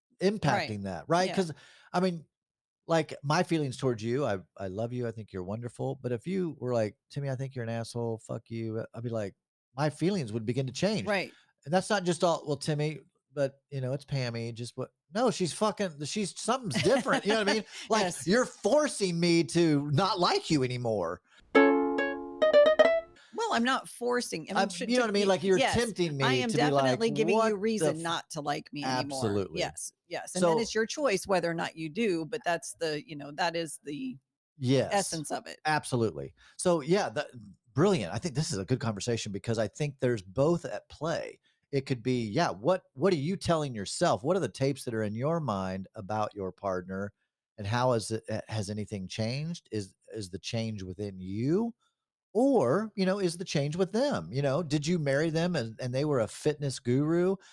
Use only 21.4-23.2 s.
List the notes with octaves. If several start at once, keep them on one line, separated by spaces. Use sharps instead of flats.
C#4 F4 A4 C#5
C#5
D#5
D5
D#5
D#5
E5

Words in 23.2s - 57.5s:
well i'm not forcing I mean, I'm- you know what I mean? Like you're yes. tempting me. I am to be like, definitely giving you reason f-" not to like me anymore. Absolutely. Yes. Yes. And So- then it's your choice whether or not you do, but that's the, you know, that is the Yes. essence of it. Absolutely. So yeah, that brilliant. I think this is a good conversation because I think there's both at play. It could be, yeah, what what are you telling yourself? What are the tapes that are in your mind about your partner and how is it has anything changed? Is is the change within you? Or, you know, is the change with them? You know, did you marry them and, and they were a fitness guru